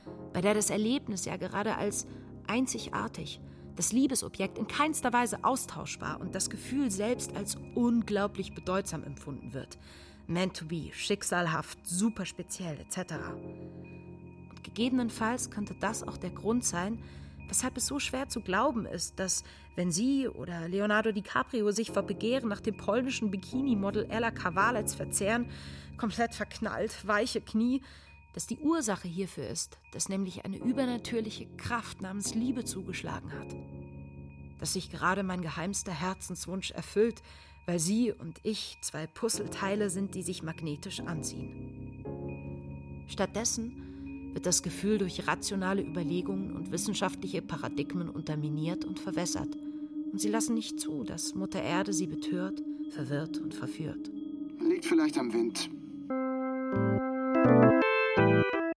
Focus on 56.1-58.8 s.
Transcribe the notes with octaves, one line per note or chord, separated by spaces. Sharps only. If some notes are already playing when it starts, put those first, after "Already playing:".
Already playing: C4
A2 G3
E4
B2 A3 B3 D4
C4 E4
A4 C5
A2 E3 G3 G4 B4
E4 G4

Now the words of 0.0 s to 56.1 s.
bei der das Erlebnis ja gerade als einzigartig, das Liebesobjekt in keinster Weise austauschbar und das Gefühl selbst als unglaublich bedeutsam empfunden wird. Meant to be, schicksalhaft, super speziell etc. Und gegebenenfalls könnte das auch der Grund sein, weshalb es so schwer zu glauben ist, dass, wenn sie oder Leonardo DiCaprio sich vor Begehren nach dem polnischen Bikini-Model Ella Kawalec verzehren, komplett verknallt, weiche Knie, dass die Ursache hierfür ist, dass nämlich eine übernatürliche Kraft namens Liebe zugeschlagen hat. Dass sich gerade mein geheimster Herzenswunsch erfüllt, weil sie und ich zwei Puzzleteile sind, die sich magnetisch anziehen. Stattdessen wird das Gefühl durch rationale Überlegungen und wissenschaftliche Paradigmen unterminiert und verwässert. Und sie lassen nicht zu, dass Mutter Erde sie betört, verwirrt und verführt. Liegt vielleicht am Wind